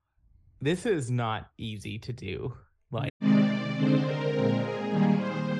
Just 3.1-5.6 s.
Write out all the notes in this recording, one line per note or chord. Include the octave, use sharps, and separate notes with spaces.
C3 D#3 G#3 C4 D5
D3 G#3 C4 C5
A#4
A#2 G#3 C4
G#4
D#3 G3 A#3
C5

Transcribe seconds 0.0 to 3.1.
this is not easy to do. Like